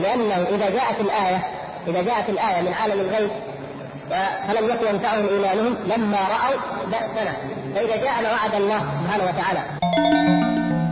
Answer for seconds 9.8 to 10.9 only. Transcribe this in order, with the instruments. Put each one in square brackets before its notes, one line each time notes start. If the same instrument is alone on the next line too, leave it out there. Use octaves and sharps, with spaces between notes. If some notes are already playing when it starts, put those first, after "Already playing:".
[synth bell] F3 F5
E5
D4
F5
D4 F#5
F3 F#5
A#3
D4
E3